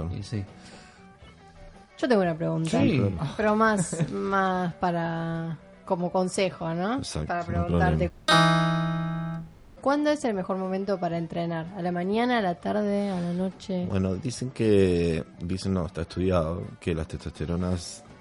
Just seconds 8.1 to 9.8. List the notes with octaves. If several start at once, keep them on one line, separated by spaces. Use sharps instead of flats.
E3 D#4